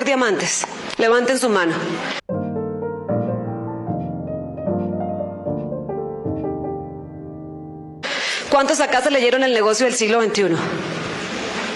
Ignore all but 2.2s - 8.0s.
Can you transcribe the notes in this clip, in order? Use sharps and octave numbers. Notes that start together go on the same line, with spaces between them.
G2 D#3 A#3 C5
A4
A#4
A#1 A2 G3 A#3 D5
C5
G5
A5
F1 F2 D#3 A#3 F5
D#5
D#5
G2 F3 A#3 D5
D#5
F5
D#5
D5
D2 D3 F3 A#3 D5
C5
G4
A4
F1 D#2 D#3 A4
G4
G4